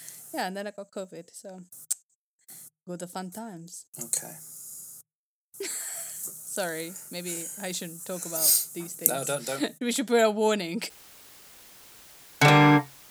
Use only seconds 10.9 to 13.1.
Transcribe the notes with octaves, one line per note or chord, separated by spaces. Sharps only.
D3 G3 A#3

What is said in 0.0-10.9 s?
yeah, and then I got COVID. So, good the fun times. Okay. Sorry, maybe I shouldn't talk about these things. No, don't, don't, We should put a warning.